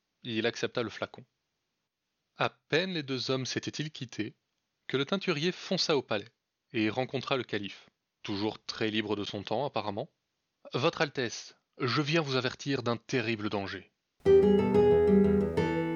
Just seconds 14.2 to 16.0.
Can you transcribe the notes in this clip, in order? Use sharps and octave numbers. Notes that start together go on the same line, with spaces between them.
E2 G4
G3 G#4
B2 A4
E2 G#4
E2
G3
E2
E2
E3 A4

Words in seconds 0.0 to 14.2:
il accepta le flacon. À peine les deux hommes s'étaient-ils quittés que le teinturier fonça au palais et rencontra le calife, toujours très libre de son temps apparemment. Votre Altesse, je viens vous avertir d'un terrible danger.